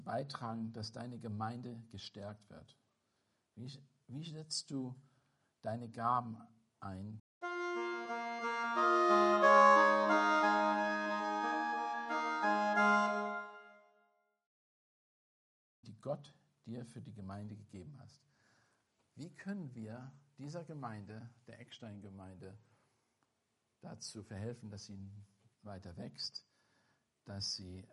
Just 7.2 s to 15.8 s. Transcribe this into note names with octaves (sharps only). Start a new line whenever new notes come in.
F4 F5
A#3
A#3
A#3
F4 D#5
G#3
G#3 C#5
D#4
D#4 F5
G#3 G#5
D#4
D#4
A#3
A#3
D#4 F5
G#3 G#5
G#3 F5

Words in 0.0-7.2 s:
beitragen, dass deine Gemeinde gestärkt wird? Wie wie setzt du deine Gaben ein,